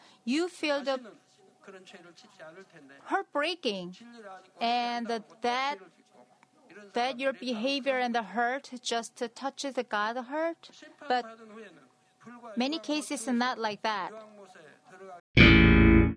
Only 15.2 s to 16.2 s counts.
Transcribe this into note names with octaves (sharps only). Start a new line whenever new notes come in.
A1 E2 A#2